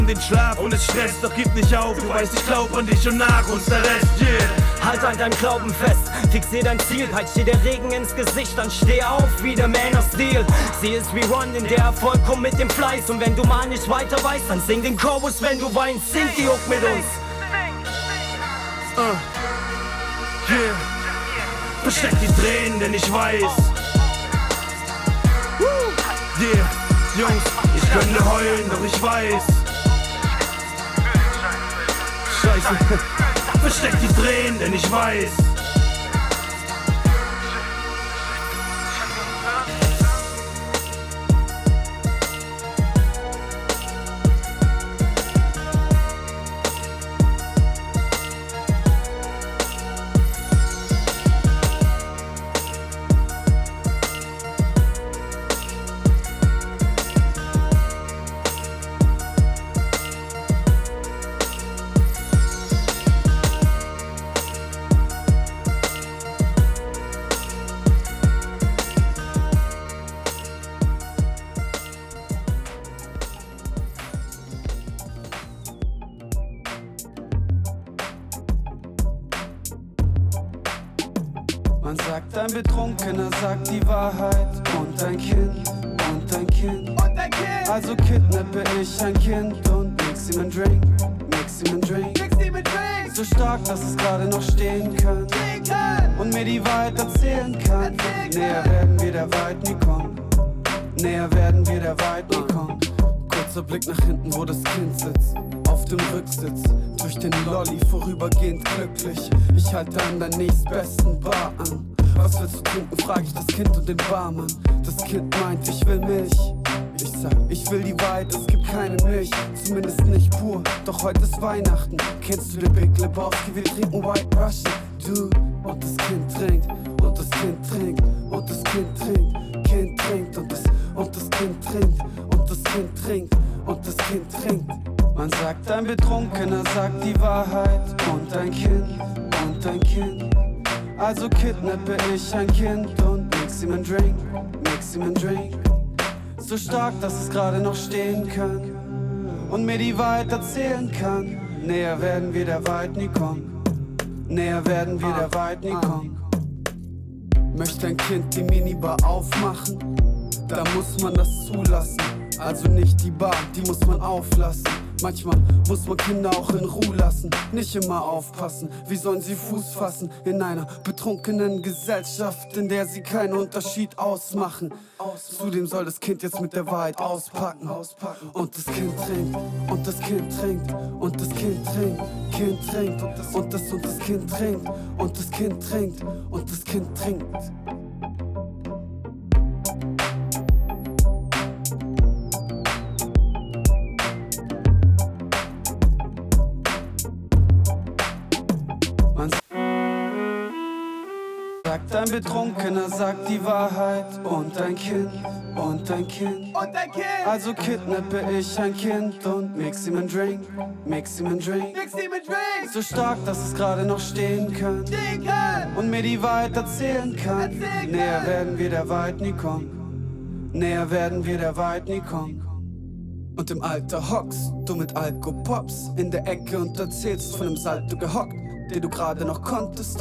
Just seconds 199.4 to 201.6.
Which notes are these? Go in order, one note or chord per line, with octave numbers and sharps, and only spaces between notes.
F#3 B3
G#3
E4
G4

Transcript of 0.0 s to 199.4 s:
um den Schlaf und es stresst. Doch gib nicht auf, du weißt, ich glaub an dich und nach uns der Rest, yeah. Halt an deinem Glauben fest, fixier dein Ziel. Peitscht dir der Regen ins Gesicht, dann steh auf wie der Man of Steel. Sieh es wie Run, in der Erfolg kommt mit dem Fleiß. Und wenn du mal nicht weiter weißt, dann sing den Chorus, wenn du weinst. Sing die Hook mit uns. Uh. Yeah. Versteck die Tränen, denn ich weiß. Yeah, Jungs, ich könnte heulen, doch ich weiß. Scheiße. Versteck die Tränen, denn ich weiß. Dass es gerade noch stehen kann und mir die Wahrheit erzählen kann. Näher werden wir der Wahrheit nie kommen. Näher werden wir der Wahrheit nie kommen. Kurzer Blick nach hinten, wo das Kind sitzt. Auf dem Rücksitz, durch den Lolly vorübergehend glücklich. Ich halte an der nächstbesten Bar an. Was willst du trinken, frag ich das Kind und den Barmann. Das Kind meint, ich will Milch. Ich sag, ich will die Wahrheit, es gibt keine Milch, zumindest nicht pur. Doch heute ist Weihnachten. Kennst du den Big Lebowski? Wir trinken White Russian. Du und das Kind trinkt, und das Kind trinkt, und das Kind trinkt, Kind trinkt, und das, und das Kind trinkt, und das Kind trinkt, und das Kind trinkt. Man sagt, ein Betrunkener sagt die Wahrheit, und ein Kind, und ein Kind. Also kidnappe ich ein Kind und mix ihm ein Drink, mix ihm ein Drink. So stark, dass es gerade noch stehen kann und mir die Wahrheit erzählen kann. Näher werden wir der Wahrheit nie kommen. Näher werden wir der Wahrheit nie kommen. Möchte ein Kind die Minibar aufmachen, da muss man das zulassen. Also nicht die Bar, die muss man auflassen. Manchmal muss man Kinder auch in Ruhe lassen, nicht immer aufpassen. Wie sollen sie Fuß fassen in einer betrunkenen Gesellschaft, in der sie keinen Unterschied ausmachen? Zudem soll das Kind jetzt mit der Wahrheit auspacken. Und das Kind trinkt, und das Kind trinkt, und das Kind trinkt, Kind trinkt, und das und das Kind trinkt, und das Kind trinkt, und das Kind trinkt. Man